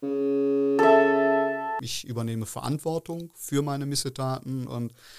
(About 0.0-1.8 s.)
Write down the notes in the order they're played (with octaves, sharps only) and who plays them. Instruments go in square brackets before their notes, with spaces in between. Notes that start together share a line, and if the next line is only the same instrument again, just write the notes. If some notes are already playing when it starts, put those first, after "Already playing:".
[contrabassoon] C#3
[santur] A4 E5